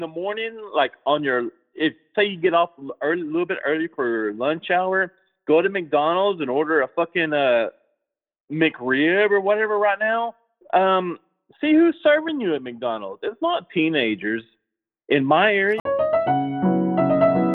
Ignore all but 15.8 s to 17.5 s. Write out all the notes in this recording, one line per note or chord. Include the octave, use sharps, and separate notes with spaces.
C#5
D#5
E5
C#3 F#5
F#3 B3 E4
C#3 E5
D#5
E5
F#3 B3 E4